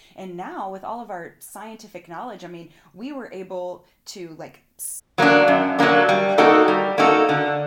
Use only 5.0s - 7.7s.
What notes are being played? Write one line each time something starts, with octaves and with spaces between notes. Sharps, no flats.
F#3 A#3 D4
F#2
F#3 A#3 D4
G3
A#3 D#4 F#4 A4
G3
A#3 D#4 F#4 A4
D3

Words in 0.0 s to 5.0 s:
And now with all of our scientific knowledge, I mean, we were able to like